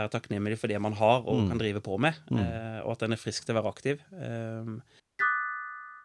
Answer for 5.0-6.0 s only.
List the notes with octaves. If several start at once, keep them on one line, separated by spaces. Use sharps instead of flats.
D6 D#6 F#6 A6 B6